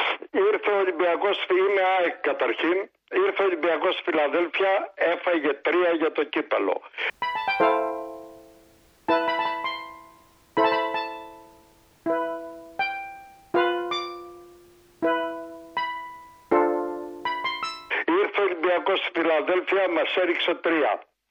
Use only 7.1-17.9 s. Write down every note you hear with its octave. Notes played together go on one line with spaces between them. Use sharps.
B5
A5
G5
E4 A4 C5 F5
E4 B4 A5
B5
A5
B5
C6
E4 A4 C5 B5
A5
B5
A5
E4 B4
G5
F4 B4 F5
D6
E4 B4
B5
D4 F4 A4 C5
B5
C6
E6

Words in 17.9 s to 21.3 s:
Ήρθε ο Ολυμπιακός στη Φιλαδέλφια, μας έριξε τρία.